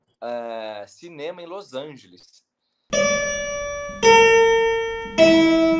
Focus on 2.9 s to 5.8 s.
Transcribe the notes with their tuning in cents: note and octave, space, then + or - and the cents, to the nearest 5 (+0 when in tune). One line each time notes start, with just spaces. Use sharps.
D5 -30
A#4 -40
E4 -20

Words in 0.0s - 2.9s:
uh, cinema em Los Angeles.